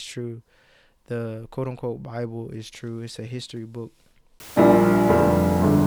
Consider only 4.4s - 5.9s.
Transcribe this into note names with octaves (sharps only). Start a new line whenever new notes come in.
A#1 A#2 G3 D4
F1 F2 D3 G3
G1 D3 G#3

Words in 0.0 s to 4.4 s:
true. The quote unquote Bible is true. It's a history book